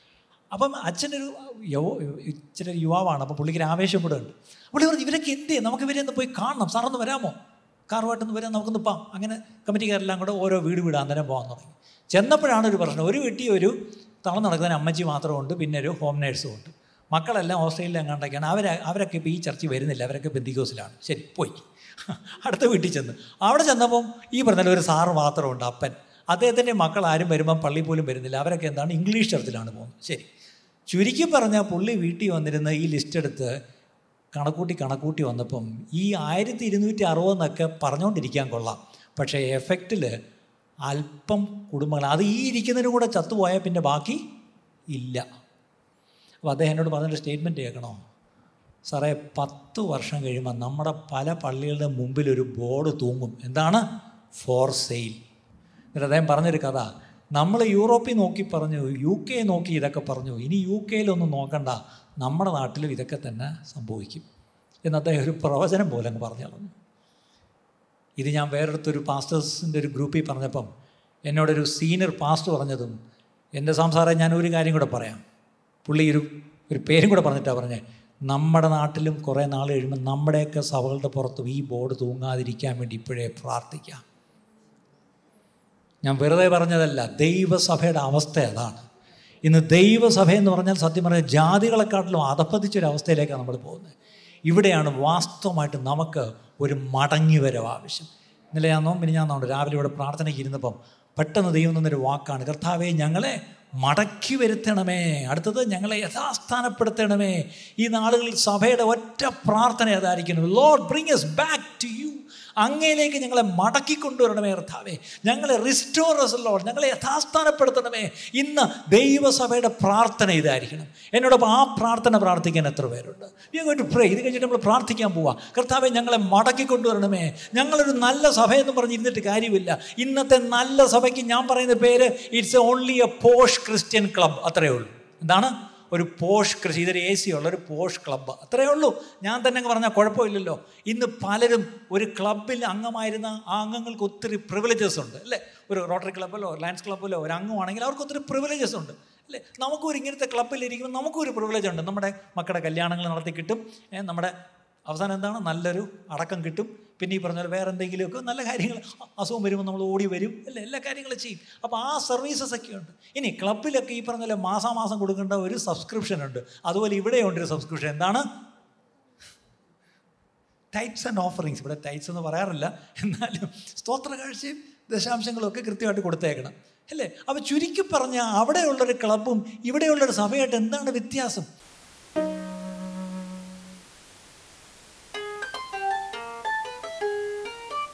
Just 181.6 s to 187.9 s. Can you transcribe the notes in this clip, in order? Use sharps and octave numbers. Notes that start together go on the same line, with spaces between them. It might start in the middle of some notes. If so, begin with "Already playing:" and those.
F#3 D#4
G#4
G6
C6
G4
A5
A#3
A5
B4
E5
G#4
A#4
D5